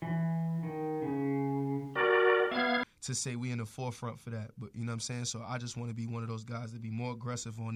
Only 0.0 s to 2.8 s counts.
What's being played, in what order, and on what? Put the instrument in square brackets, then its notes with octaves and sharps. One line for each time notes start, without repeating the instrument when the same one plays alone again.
[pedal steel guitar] E3
D#3
C#3
[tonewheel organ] F#4 A#4 D5 [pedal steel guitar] G4 A5
[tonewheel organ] B3 F5 G#6 [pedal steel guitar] E5 B5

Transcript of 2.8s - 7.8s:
to say we in the forefront for that. But you know what i'm saying? So i just want to be one of those guys to be more aggressive on